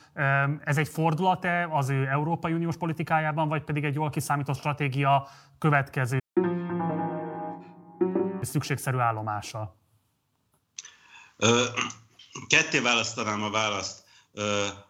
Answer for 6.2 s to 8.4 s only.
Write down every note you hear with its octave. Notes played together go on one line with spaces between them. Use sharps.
F#3
F3
F3
E3
D#3
E3
F#3
G3
F#3